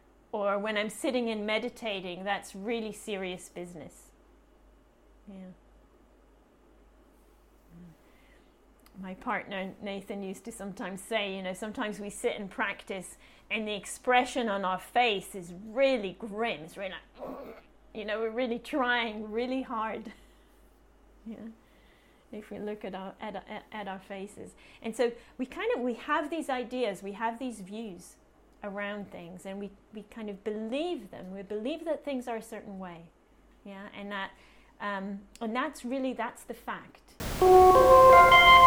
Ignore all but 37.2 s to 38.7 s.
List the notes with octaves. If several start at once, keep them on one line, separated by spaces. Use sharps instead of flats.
F#4
C5
F5
C6